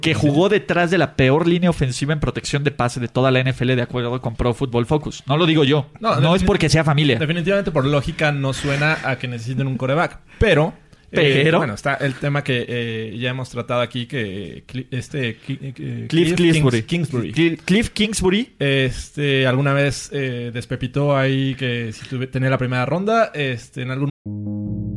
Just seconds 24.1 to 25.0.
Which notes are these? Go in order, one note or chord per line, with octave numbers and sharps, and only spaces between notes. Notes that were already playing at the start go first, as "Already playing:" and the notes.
G#2
G#2
A#1